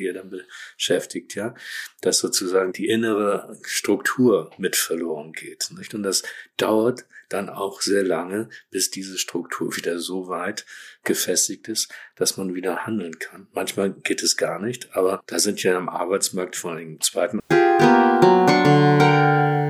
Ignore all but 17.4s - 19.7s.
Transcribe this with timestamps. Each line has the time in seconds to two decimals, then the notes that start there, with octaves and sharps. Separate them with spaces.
17.50 F4 G4 G#4
17.79 A#3 B3 G4
18.22 F#3
18.47 D4 C6 C#6
18.65 D3
19.00 A#4 F#5 G5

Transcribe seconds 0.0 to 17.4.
ihr dann beschäftigt, ja, dass sozusagen die innere Struktur mit verloren geht. Nicht? Und das dauert dann auch sehr lange, bis diese Struktur wieder so weit gefestigt ist, dass man wieder handeln kann. Manchmal geht es gar nicht, aber da sind ja am Arbeitsmarkt, vor allem im zweiten